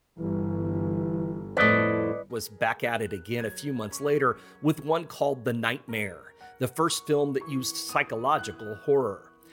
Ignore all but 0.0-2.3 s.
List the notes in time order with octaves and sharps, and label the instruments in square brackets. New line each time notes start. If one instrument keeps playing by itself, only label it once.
[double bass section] G1 [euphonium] E3
[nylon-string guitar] F2 A2 [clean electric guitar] B4 D5 D#5